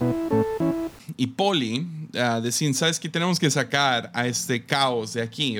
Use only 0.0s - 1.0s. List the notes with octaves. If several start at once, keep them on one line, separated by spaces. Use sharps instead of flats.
B2 B3 E4
A2 A3 C#4 A4
E3 C#4 E4